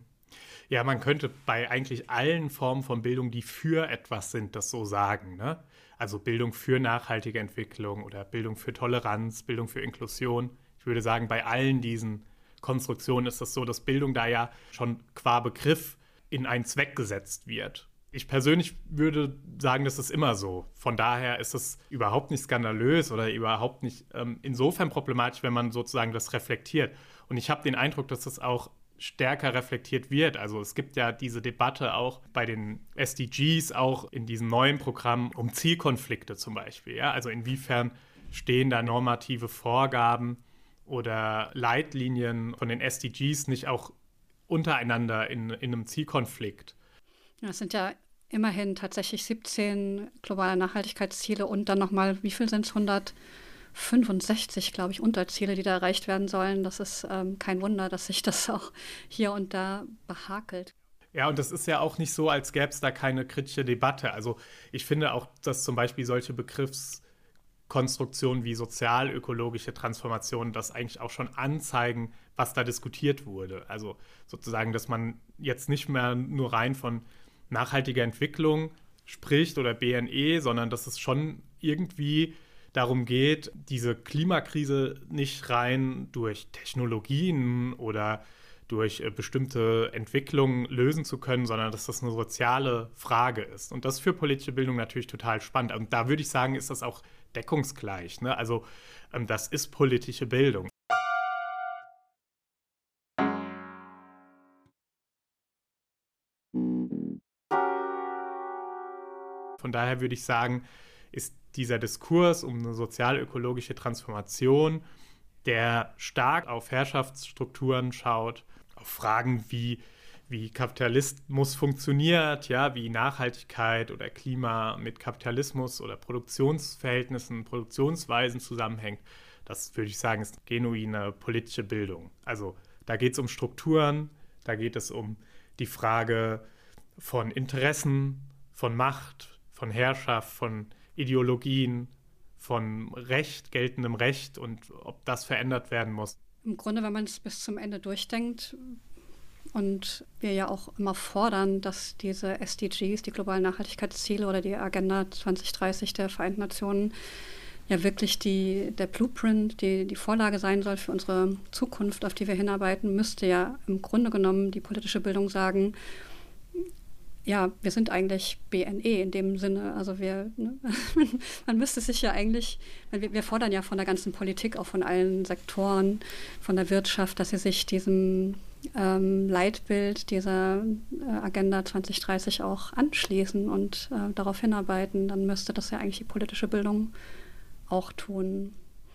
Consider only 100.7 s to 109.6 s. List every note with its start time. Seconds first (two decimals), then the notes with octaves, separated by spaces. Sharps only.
100.90 F5 F#5 D6 F6
103.18 F#2 G#3 F#5
106.54 B1
106.89 D#1
107.51 C#4 F#4 G4 A#4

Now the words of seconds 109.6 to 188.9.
Von daher würde ich sagen, ist dieser Diskurs um eine sozial-ökologische Transformation, der stark auf Herrschaftsstrukturen schaut, auf Fragen wie wie Kapitalismus funktioniert, ja, wie Nachhaltigkeit oder Klima mit Kapitalismus oder Produktionsverhältnissen, Produktionsweisen zusammenhängt, das würde ich sagen, ist genuine politische Bildung. Also da geht es um Strukturen, da geht es um die Frage von Interessen, von Macht, von Herrschaft, von Ideologien, von Recht, geltendem Recht und ob das verändert werden muss. Im Grunde, wenn man es bis zum Ende durchdenkt, und wir ja auch immer fordern, dass diese SDGs, die globalen Nachhaltigkeitsziele oder die Agenda 2030 der Vereinten Nationen ja wirklich die, der Blueprint, die, die Vorlage sein soll für unsere Zukunft, auf die wir hinarbeiten, müsste ja im Grunde genommen die politische Bildung sagen, ja, wir sind eigentlich BNE in dem Sinne. Also wir, ne, man müsste sich ja eigentlich, wir, wir, fordern ja von der ganzen Politik, auch von allen Sektoren, von der Wirtschaft, dass sie sich diesem ähm, Leitbild dieser äh, Agenda 2030 auch anschließen und äh, darauf hinarbeiten. Dann müsste das ja eigentlich die politische Bildung auch tun.